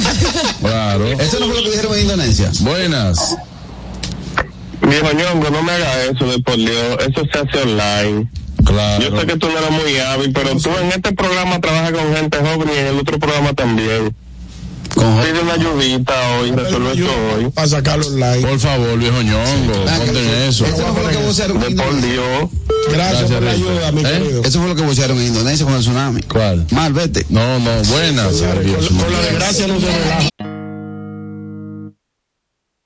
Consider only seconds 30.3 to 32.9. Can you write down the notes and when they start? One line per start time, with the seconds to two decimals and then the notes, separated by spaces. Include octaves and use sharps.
30.40 G#2 D#3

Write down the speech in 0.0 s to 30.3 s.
Claro. Eso no fue lo que dijeron en Indonesia. Buenas. Viejo ñongo, no me hagas eso de por Dios. Eso se hace online. Claro. Yo sé que tú no eres muy hábil, pero tú en este programa trabajas con gente joven y en el otro programa también. Con Pide una ayudita hoy, resuelve esto hoy. Para sacarlo online. Por favor, viejo ñongo, ponte en eso. Eso no fue lo que vocearon en por Indonesia. Dios. Gracias, por la ayuda, mi ¿Eh? querido. Eso fue lo que vocearon en Indonesia con el tsunami. ¿Cuál? Mal, vete. No, no, mío. con la desgracia no se relaja.